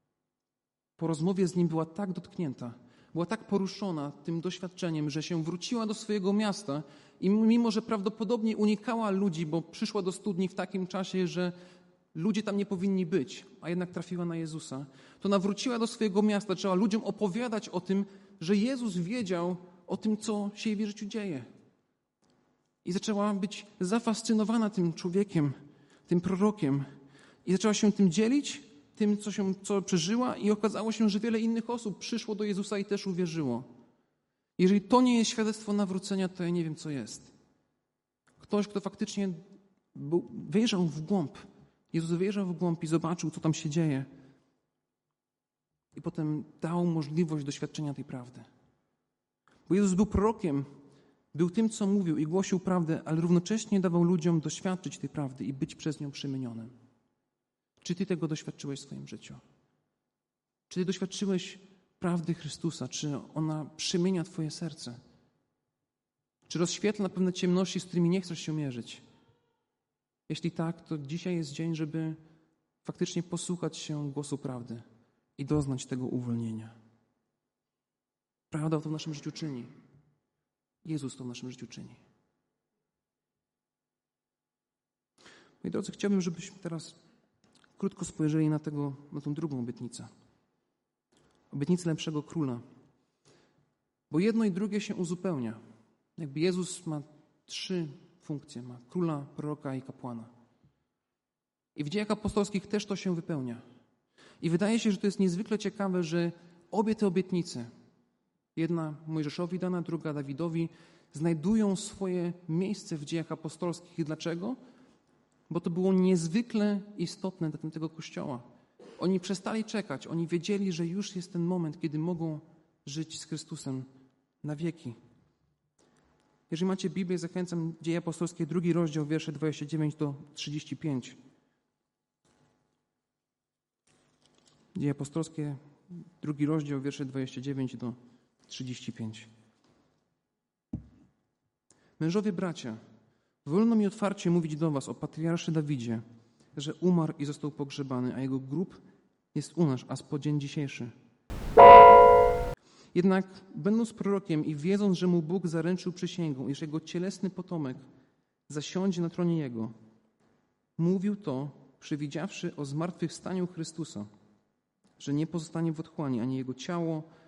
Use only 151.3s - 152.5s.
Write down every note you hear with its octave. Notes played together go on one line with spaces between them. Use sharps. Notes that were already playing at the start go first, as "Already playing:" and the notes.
A4 B4 C#5 F5 A#5 B5